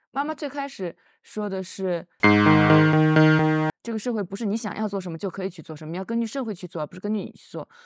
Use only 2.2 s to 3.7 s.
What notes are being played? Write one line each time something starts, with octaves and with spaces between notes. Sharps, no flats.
G#2 C7
D#3
D#3
D#3
D#3
D#3